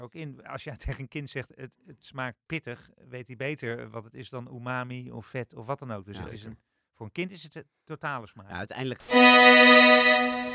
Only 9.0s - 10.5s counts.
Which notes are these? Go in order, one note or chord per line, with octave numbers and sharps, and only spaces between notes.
B3 D#5 D#6 B6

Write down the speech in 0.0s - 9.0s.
ook in. Als jij tegen een kind zegt, het, het smaakt pittig, weet hij beter wat het is dan umami of vet of wat dan ook. Dus Ja, het is een, voor een kind is het een totale smaak. Nou, uiteindelijk